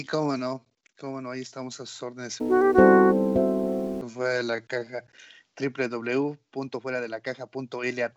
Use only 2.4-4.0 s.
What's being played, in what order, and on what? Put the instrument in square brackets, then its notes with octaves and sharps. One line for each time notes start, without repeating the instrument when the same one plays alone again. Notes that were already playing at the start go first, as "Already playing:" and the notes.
Already playing: [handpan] B3 D#4 A4
[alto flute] F#4
G4
[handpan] G3 C4 E4 A4 C5 [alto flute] F#4
[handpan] C4 F#4 C5 E5